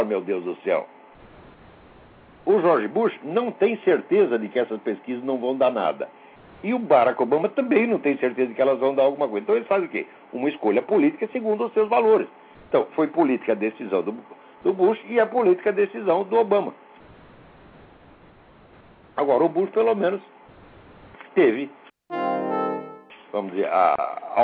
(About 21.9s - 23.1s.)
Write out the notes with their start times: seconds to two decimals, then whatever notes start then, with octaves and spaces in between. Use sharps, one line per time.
22.10 D#3 G3 C4 F4
22.51 A4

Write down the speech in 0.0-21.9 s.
oh, meu Deus do céu. O George Bush não tem certeza de que essas pesquisas não vão dar nada. E o Barack Obama também não tem certeza de que elas vão dar alguma coisa. Então eles fazem o quê? Uma escolha política segundo os seus valores. Então, foi política a decisão do, do Bush e a política a decisão do Obama. Agora, o Bush, pelo menos, teve,